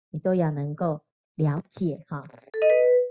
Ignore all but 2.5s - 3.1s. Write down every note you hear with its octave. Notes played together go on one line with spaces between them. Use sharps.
A4
D#5
B4